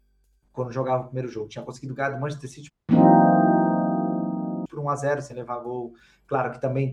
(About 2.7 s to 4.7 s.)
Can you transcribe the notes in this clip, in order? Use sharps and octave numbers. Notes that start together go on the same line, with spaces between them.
E3 F#3 A#3 C4 D#4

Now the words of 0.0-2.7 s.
quando jogava o primeiro jogo. Tinha conseguido ganhar do Manchester City